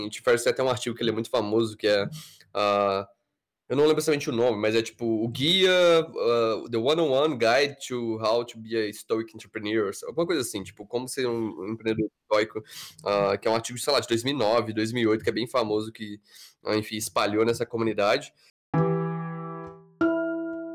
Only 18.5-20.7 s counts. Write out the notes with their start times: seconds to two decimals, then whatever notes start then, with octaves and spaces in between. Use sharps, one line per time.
18.74 E3 G4
20.01 E4 F6